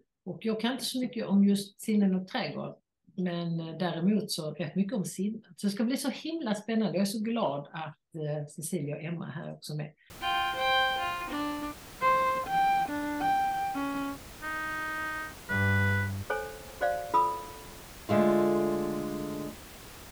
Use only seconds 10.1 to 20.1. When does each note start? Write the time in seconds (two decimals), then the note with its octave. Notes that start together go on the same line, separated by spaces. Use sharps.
10.21 F4 G5
10.55 C5 G5
10.98 F4
11.29 D4
12.01 C5
12.48 G5
12.89 D4
13.21 G5
13.74 C#4
14.43 D#4
15.49 G2 B4
16.30 A4 C5 C#5 G#5
16.81 F#4 C5 D5 F5
17.14 F4 A4 B5 D#6 E6
18.09 D3 G#3 A3 F4